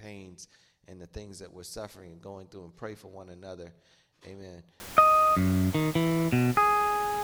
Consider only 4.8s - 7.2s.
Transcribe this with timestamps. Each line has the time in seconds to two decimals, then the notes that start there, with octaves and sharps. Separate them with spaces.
4.98 D#5
5.37 F#2
5.75 D#3
5.95 E3
6.32 B2
6.57 G#4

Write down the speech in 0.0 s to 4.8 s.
pains and the things that we're suffering and going through and pray for one another. Amen.